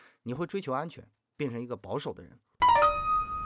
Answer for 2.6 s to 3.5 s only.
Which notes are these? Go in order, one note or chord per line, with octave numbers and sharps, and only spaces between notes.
B5
A#5
D5
D#6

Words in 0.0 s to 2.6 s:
你会追求安全，变成一个保守的人，